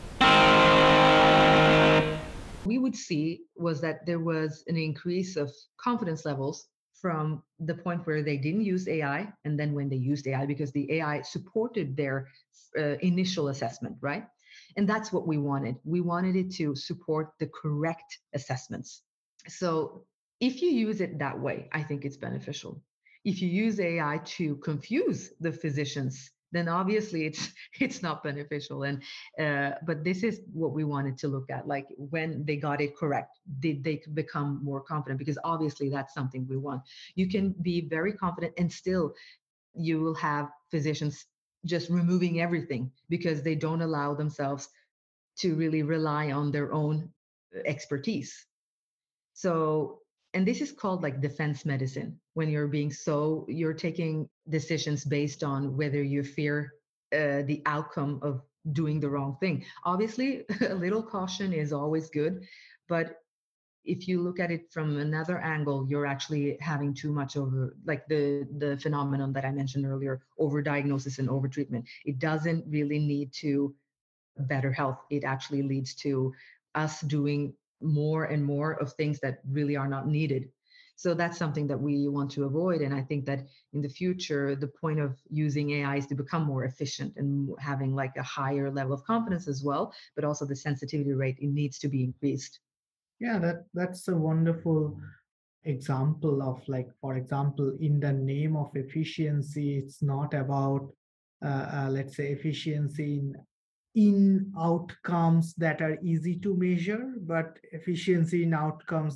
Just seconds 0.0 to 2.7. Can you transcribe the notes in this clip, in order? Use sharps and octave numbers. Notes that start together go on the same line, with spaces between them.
D#3 C4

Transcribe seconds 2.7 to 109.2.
we would see was that there was an increase of confidence levels from the point where they didn't use ai and then when they used ai because the ai supported their uh, initial assessment right? And that's what we wanted. We wanted it to support the correct assessments. So if you use it that way i think it's beneficial. If you use AI to confuse the physicians, then obviously it's it's not beneficial. And uh, but this is what we wanted to look at, like when they got it correct, did they become more confident? Because obviously that's something we want. You can be very confident and still you will have physicians just removing everything because they don't allow themselves to really rely on their own expertise. So and this is called like defense medicine when you're being so you're taking decisions based on whether you fear uh, the outcome of doing the wrong thing obviously a little caution is always good but if you look at it from another angle you're actually having too much over like the the phenomenon that i mentioned earlier over diagnosis and overtreatment. it doesn't really lead to better health it actually leads to us doing more and more of things that really are not needed. So that's something that we want to avoid. And I think that in the future, the point of using AI is to become more efficient and having like a higher level of confidence as well, but also the sensitivity rate it needs to be increased. Yeah, that that's a wonderful example of like, for example, in the name of efficiency, it's not about uh, uh, let's say efficiency in in outcomes that are easy to measure, but efficiency in outcomes